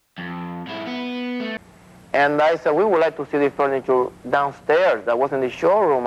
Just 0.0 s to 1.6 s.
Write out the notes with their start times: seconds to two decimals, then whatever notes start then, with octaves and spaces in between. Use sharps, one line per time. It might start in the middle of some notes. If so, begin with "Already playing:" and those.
0.18 F2
0.67 G#2 E4
0.87 B3
1.40 A3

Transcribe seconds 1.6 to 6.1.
And I said, we would like to see the furniture downstairs that was in the showroom.